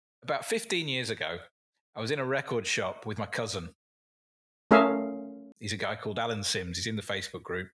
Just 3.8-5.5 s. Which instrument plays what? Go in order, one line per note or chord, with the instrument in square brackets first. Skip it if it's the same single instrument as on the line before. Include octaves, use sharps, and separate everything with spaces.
[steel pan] A3 C#4 G#4 A#4 E5 F5